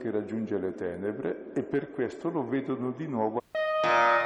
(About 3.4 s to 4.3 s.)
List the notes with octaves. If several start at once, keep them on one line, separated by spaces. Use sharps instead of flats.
D#5
A#2